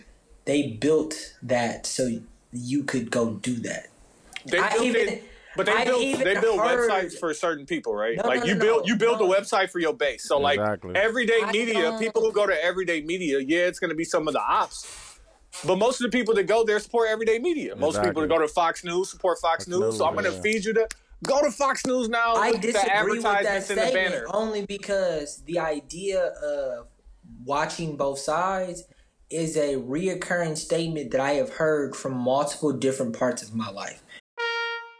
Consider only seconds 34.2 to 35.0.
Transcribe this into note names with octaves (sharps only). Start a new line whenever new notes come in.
A#4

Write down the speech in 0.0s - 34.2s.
they built that so you could go do that. They I built even- it, but they I built even they build heard- websites for certain people, right? No, like no, you build no, you build no. a website for your base. So Exactly. like everyday I media, know. people who go to everyday media, yeah, it's going to be some of the ops. But most of the people that go there support everyday media. Most Exactly. people that go to Fox News support Fox, Fox News. News, So I'm going to yeah. feed you the go to Fox News now. I with the disagree with that advertisements and the statement banner. only because the idea of watching both sides is a reoccurring statement that I have heard from multiple different parts of my life.